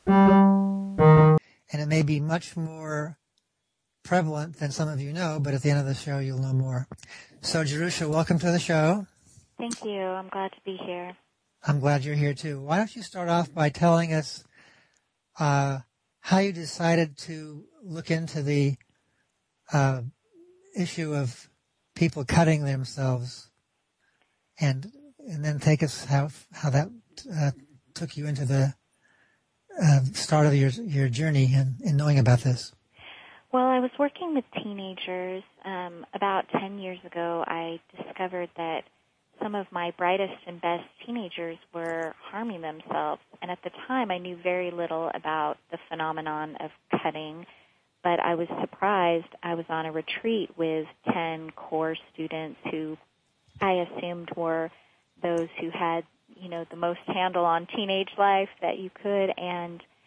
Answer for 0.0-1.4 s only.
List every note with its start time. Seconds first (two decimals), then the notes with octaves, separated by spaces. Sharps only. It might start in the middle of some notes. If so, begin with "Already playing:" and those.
0.09 G3
0.99 D#3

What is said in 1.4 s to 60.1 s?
and it may be much more prevalent than some of you know, but at the end of the show you'll know more. So Jerusha, welcome to the show. Thank you. I'm glad to be here. I'm glad you're here too. Why don't you start off by telling us uh, how you decided to look into the uh, issue of people cutting themselves, and and then take us how how that uh, took you into the uh, start of your your journey in, in knowing about this. Well, I was working with teenagers. Um, about 10 years ago, I discovered that some of my brightest and best teenagers were harming themselves. And at the time, I knew very little about the phenomenon of cutting, but I was surprised. I was on a retreat with 10 core students who I assumed were those who had, you know, the most handle on teenage life that you could, and